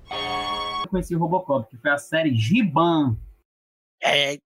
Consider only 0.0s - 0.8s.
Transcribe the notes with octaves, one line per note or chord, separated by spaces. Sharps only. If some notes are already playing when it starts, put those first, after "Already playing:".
G#4 D#5 F#5 C#6